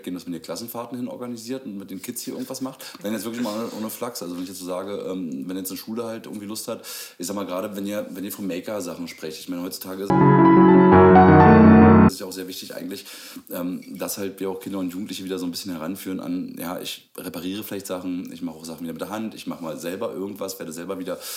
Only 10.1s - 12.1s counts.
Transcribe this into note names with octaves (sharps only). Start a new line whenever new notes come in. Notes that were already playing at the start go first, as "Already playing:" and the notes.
Already playing: C#3 F#3 C#4 E4 G#5 B5
C#3 A5
E4
B5
F#3
A5
C#4
F#2 G#5
F#2 F#5
D#3
A5
A3
F#2
F#2